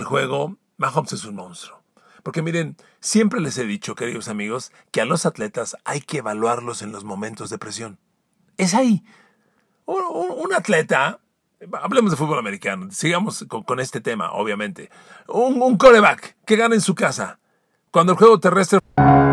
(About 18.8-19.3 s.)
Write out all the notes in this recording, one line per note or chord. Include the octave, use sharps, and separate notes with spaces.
C#2 C#3 F#5
F5